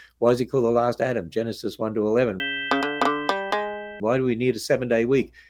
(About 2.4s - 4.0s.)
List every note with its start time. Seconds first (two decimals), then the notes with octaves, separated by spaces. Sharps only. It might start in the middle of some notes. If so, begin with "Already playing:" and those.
Already playing: C#3 G6 B6 E7 G7
2.71 C#3
2.83 D3
3.01 C#3
3.05 D3
3.29 G3
3.52 G#3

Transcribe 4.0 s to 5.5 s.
Why do we need a seven day week?